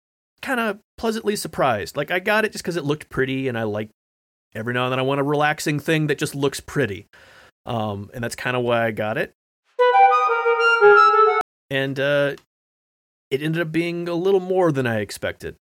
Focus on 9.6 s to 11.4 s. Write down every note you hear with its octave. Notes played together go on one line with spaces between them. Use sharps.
B4
G5
D#6
A#4
A#4
F6
G#4
E6
A4
F#5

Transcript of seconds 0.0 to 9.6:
kind of pleasantly surprised. Like I got it just because it looked pretty, and I like every now and then I want a relaxing thing that just looks pretty. Um, and that's kind of why I got it.